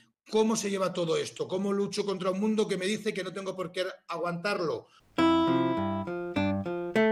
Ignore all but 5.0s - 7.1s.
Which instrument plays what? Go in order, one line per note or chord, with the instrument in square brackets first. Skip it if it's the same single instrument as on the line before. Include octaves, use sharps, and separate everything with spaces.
[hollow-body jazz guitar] F2 E4
C3 F3
G2
F3
G2 D4
F3
A3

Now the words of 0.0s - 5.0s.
¿Cómo se lleva todo esto? ¿Cómo lucho contra un mundo que me dice que no tengo por qué aguantarlo?